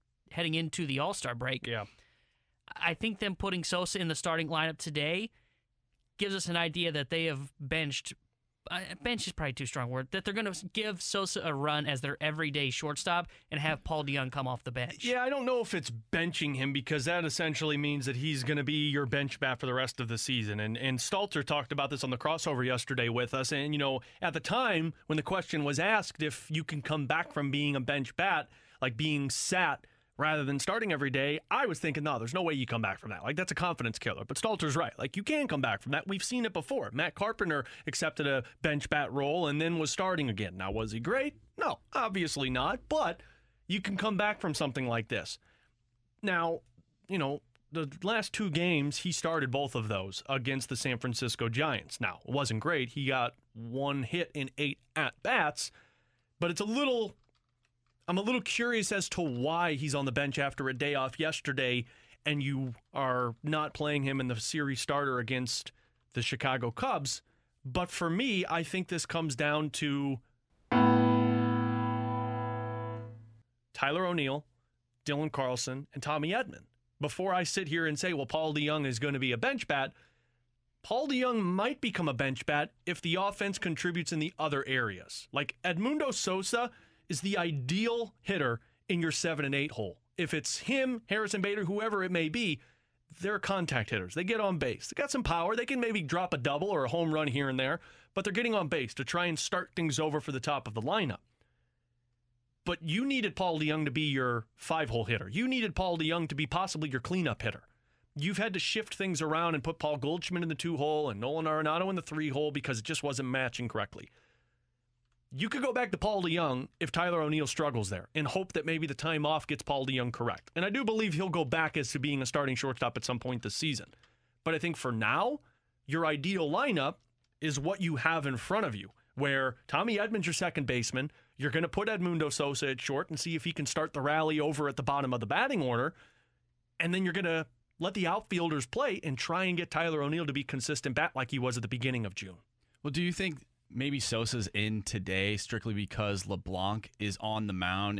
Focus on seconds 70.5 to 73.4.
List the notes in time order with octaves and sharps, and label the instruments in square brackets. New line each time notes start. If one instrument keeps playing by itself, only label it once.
[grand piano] A2 B3